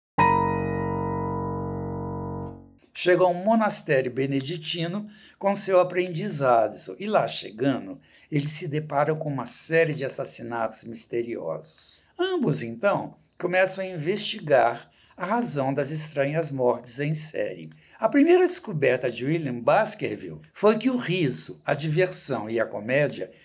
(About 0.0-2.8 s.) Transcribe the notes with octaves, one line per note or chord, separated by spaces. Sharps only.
F#1 A#5 B5 A#6 D#7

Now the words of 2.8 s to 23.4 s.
chega a um monastério beneditino com seu aprendizado, e lá chegando, ele se depara com uma série de assassinatos misteriosos. Ambos, então, começam a investigar a razão das estranhas mortes em série. A primeira descoberta de William Baskerville foi que o riso, a diversão e a comédia